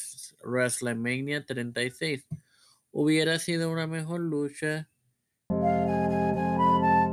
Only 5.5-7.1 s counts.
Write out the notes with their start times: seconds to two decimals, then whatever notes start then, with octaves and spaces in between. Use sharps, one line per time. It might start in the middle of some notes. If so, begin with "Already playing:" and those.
Already playing: F2 C3 F3 G#3
5.62 F5
5.86 G#5
6.09 G#5
6.33 F2 C3 F3 G#3 G#5
6.57 B5
6.80 A5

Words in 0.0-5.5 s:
WrestleMania 36. Hubiera sido una mejor lucha